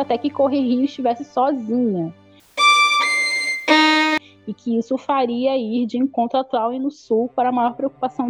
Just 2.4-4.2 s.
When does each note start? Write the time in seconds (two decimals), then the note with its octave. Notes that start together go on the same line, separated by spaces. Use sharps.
2.58 D6 D7
3.01 C7
3.68 D#4